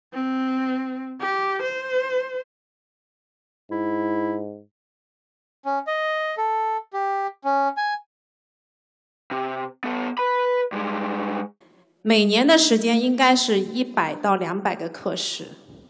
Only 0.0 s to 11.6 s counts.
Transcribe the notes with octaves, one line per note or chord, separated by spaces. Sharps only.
C4
G4
C5
G#2 E4
C#4
D#5
A4
G4
C#4
G#5
C3
B3 A4
B4 B5
G2 G#3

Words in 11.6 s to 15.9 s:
每年的时间应该是一百到两百个课时。